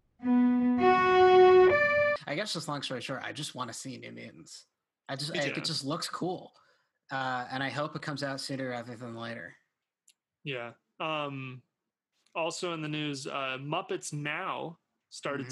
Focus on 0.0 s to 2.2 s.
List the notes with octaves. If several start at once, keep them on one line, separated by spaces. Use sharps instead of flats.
B3
F#4
D5